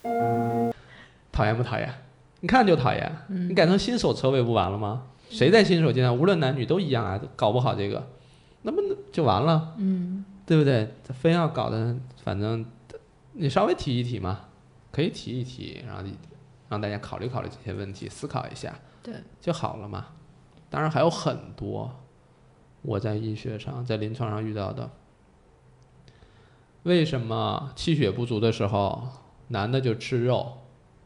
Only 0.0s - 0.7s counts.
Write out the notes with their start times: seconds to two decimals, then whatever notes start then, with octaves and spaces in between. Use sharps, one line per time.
0.04 A#3 F5
0.19 A#2
0.34 A#2
0.50 A#3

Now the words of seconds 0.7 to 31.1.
讨厌不讨厌？你看就讨厌，你改成新手车位不完了吗？谁在新手阶段，无论男女都一样啊，搞不好这个，那不就完了。嗯对不对？他非要搞的，反正你稍微提一提嘛，可以提一提，然后让大家考虑考虑这些问题，思考一下，对，就好了嘛。当然还有很多我在医学上、在临床上遇到的，为什么气血不足的时候，男的就吃肉，